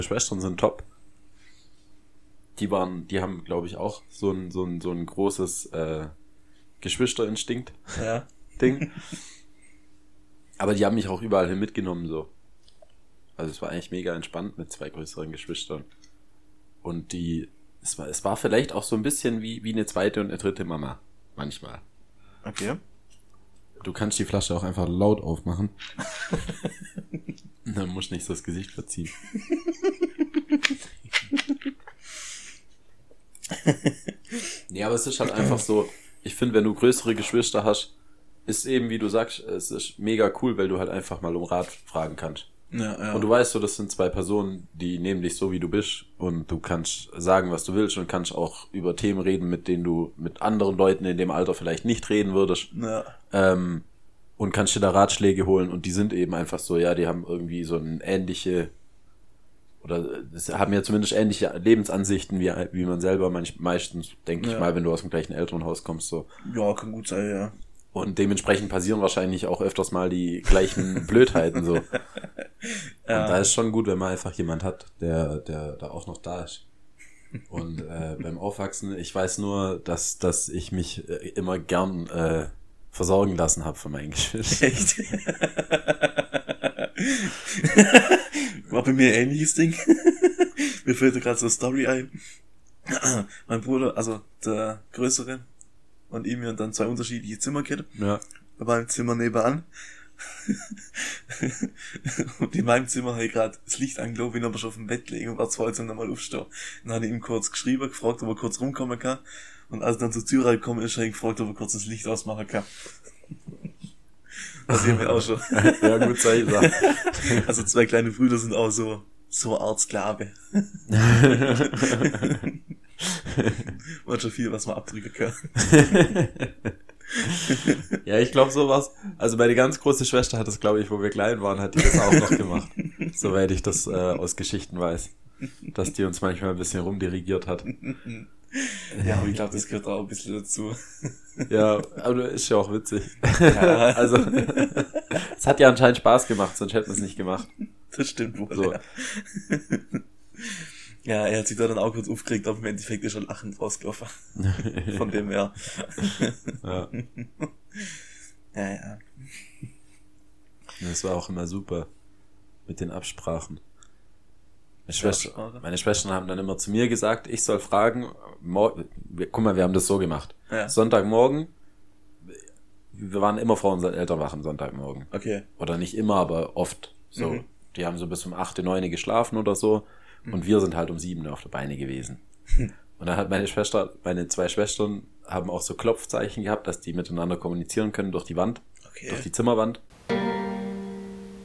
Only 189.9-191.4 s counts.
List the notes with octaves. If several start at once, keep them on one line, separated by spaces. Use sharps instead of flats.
G3 A#3 A#4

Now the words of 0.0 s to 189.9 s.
Schwestern sind top. Die waren, die haben, glaube ich, auch so ein, so ein, so ein großes äh, Geschwisterinstinkt-Ding. Ja. Aber die haben mich auch überall hin mitgenommen, so. Also es war eigentlich mega entspannt mit zwei größeren Geschwistern. Und die, es war, es war vielleicht auch so ein bisschen wie, wie eine zweite und eine dritte Mama. Manchmal. Okay. Du kannst die Flasche auch einfach laut aufmachen. Dann musst du nicht so das Gesicht verziehen. nee, aber es ist halt einfach so, ich finde, wenn du größere Geschwister hast, ist eben, wie du sagst, es ist mega cool, weil du halt einfach mal um Rat fragen kannst. Ja, ja. Und du weißt so, das sind zwei Personen, die nehmen dich so, wie du bist und du kannst sagen, was du willst und kannst auch über Themen reden, mit denen du mit anderen Leuten in dem Alter vielleicht nicht reden würdest. ja. Ähm, und kannst dir da Ratschläge holen und die sind eben einfach so, ja, die haben irgendwie so ein ähnliche oder das haben ja zumindest ähnliche Lebensansichten wie, wie man selber manch, meistens, denke ich Ja. mal, wenn du aus dem gleichen Elternhaus kommst, so. ja, kann gut sein, ja. Und dementsprechend passieren wahrscheinlich auch öfters mal die gleichen Blödheiten, so. Und da ist schon gut, wenn man einfach jemand hat, der, der da auch noch da ist. Und äh, beim Aufwachsen, ich weiß nur, dass, dass ich mich äh, immer gern äh, versorgen lassen habe von meinen Geschwistern. Echt? War bei mir ein ähnliches Ding. Mir fällt gerade so eine Story ein. mein Bruder, also der Größere und ihm und dann zwei unterschiedliche Zimmer gehabt. Ja. Bei meinem Zimmer nebenan. und in meinem Zimmer habe ich gerade das Licht angelaufen, bin aber schon auf dem Bett gelegen und war zwei zum nochmal aufstehen. Dann habe ich ihm kurz geschrieben, gefragt, ob er kurz rumkommen kann. Und als er dann zur Tür reingekommen ist, habe ich gefragt, ob er kurz das Licht ausmachen kann. Das sehen wir auch schon. ja, gut, solche Sachen. Also zwei kleine Brüder sind auch so, so Art Sklave. Man schon viel, was man abdrücken kann. ja, ich glaube sowas. Also meine ganz große Schwester hat das, glaube ich, wo wir klein waren, hat die das auch noch gemacht. Soweit ich das äh, aus Geschichten weiß. Dass die uns manchmal ein bisschen rumdirigiert hat. Ja, aber ich glaube, das gehört auch ein bisschen dazu. Ja, aber ist ja auch witzig. Ja. Also, es hat ja anscheinend Spaß gemacht, sonst hätten wir es nicht gemacht. Das stimmt wohl. So. Ja. ja, er hat sich da dann auch kurz aufgeregt, aber im Endeffekt ist er lachend rausgelaufen. Von dem her. Ja, Ja, ja. das war auch immer super mit den Absprachen. Meine, Schwester, meine Schwestern haben dann immer zu mir gesagt, ich soll fragen, guck mal, wir haben das so gemacht. Ja. Sonntagmorgen, wir waren immer vor unseren Eltern wach am Sonntagmorgen. Okay. Oder nicht immer, aber oft. So, Mhm. die haben so bis um 8, 9 geschlafen oder so. Und wir sind halt um 7 auf der Beine gewesen. Und dann hat meine Schwester, meine zwei Schwestern haben auch so Klopfzeichen gehabt, dass die miteinander kommunizieren können durch die Wand, Okay. durch die Zimmerwand.